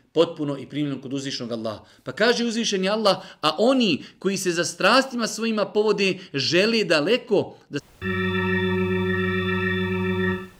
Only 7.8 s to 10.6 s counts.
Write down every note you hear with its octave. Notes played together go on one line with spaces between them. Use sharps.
G2 F#3 A#5 D6 E6 A6